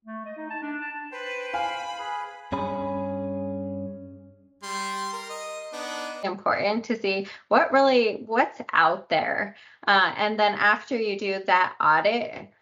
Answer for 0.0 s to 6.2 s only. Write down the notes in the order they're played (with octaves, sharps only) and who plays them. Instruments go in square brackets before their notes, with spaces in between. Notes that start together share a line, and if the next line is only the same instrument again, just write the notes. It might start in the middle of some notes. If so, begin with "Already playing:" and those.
[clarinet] A3
D#5
D#4
A5
D4
A5
[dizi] B4 [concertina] C5 G5
[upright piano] F5 G#5 [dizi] B5
[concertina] G#4 B4
[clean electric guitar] G2 C#4 G#4 B5
[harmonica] G3 C6
A#4
D#5
B3 D4 D#4